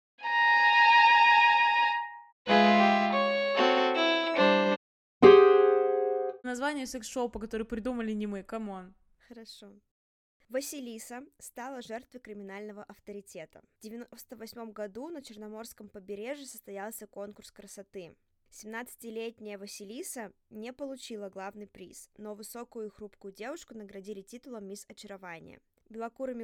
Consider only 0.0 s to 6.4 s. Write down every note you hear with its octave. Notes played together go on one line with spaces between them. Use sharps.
G#5 A#5
G#3 F4 G#4 B4 E5
G4
C#5 C#6
C4 F#4 A4
E4 E6
G3 D4 C5
G4 G#4 C5 F#5